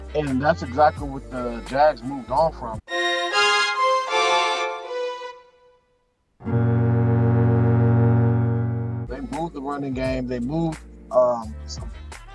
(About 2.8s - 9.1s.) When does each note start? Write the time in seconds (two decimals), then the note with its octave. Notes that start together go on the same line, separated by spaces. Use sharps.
2.91 F4 C5 A#6
3.34 G#4 C6 D#6 F6 G#6 C7
3.78 C5 C6
4.09 F4 F#4 A4 C5 F5 D6
4.86 B4
6.43 F#2 A#2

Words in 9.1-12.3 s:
They moved the running game. They moved um, some